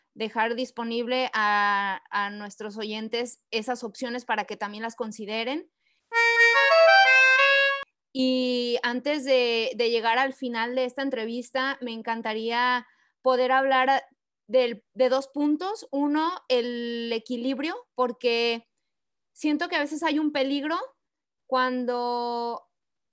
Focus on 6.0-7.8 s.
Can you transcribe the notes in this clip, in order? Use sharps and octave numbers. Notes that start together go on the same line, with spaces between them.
A#4
A#4
C#5
E5
G5
C5
C#5